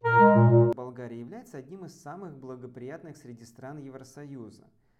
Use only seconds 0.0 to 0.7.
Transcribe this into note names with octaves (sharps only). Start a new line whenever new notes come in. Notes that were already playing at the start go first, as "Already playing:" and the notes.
A#2 A#4
G#3
A#2
A#2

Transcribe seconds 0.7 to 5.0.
Болгарии является одним из самых благоприятных среди стран Евросоюза.